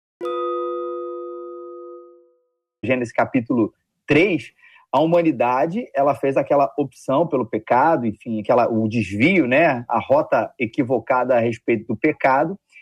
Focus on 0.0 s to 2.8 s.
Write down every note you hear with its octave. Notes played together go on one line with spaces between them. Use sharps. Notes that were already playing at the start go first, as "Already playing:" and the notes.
F4 B4 D#6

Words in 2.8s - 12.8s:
Gênesis capítulo 3, a humanidade ela fez aquela opção pelo pecado, enfim, aquela, o desvio, né? A rota equivocada a respeito do pecado.